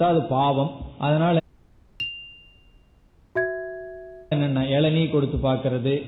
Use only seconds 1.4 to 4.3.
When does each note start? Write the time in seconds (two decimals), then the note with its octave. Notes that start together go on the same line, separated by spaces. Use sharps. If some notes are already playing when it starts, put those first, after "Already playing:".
2.00 F7
3.35 F#4 E5 G#6